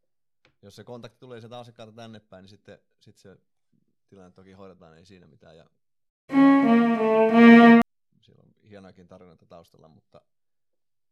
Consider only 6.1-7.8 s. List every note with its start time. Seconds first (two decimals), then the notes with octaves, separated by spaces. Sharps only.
6.32 C#4
6.65 A#3
6.98 A3
7.32 A#3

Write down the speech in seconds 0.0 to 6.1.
jos se kontakti tulee sieltä asiakkaalta tänne päin, niin sitten, sitten se tilanne toki hoidetaan, ei siinä mitään, ja